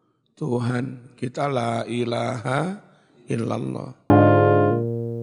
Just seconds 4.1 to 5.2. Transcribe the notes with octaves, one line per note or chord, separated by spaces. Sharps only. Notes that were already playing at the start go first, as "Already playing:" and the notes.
Already playing: G#2 D3 G#3 D4 F4
A#2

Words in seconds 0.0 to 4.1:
Tuhan. Kita la ilaha illallah.